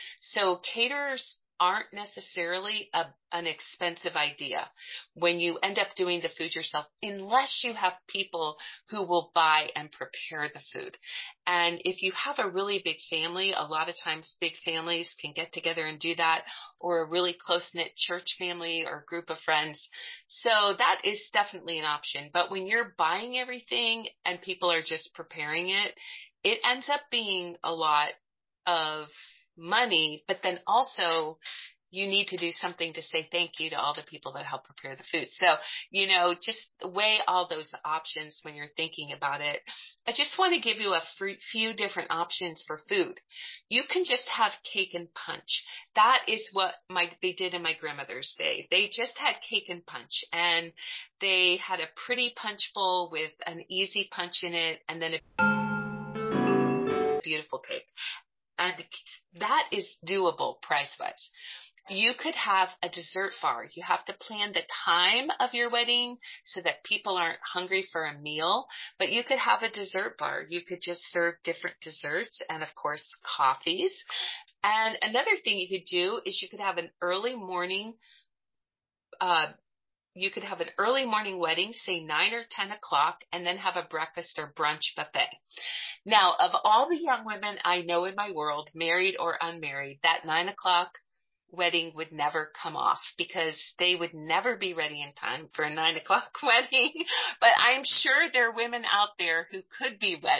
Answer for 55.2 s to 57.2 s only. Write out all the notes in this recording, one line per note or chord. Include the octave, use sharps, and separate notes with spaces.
D2 G#3 C5 A5 F6
A3
C#3 E3 G3 B3 F#4
G4
D4 D#4 F#4 A4 F#5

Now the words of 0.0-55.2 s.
So caterers aren't necessarily a, an expensive idea when you end up doing the food yourself, unless you have people who will buy and prepare the food. And if you have a really big family, a lot of times big families can get together and do that or a really close knit church family or group of friends. So that is definitely an option. But when you're buying everything and people are just preparing it, it ends up being a lot of money, but then also you need to do something to say thank you to all the people that help prepare the food. So, you know, just weigh all those options when you're thinking about it. I just want to give you a few different options for food. You can just have cake and punch. That is what my, they did in my grandmother's day. They just had cake and punch and they had a pretty punch bowl with an easy punch in it and then a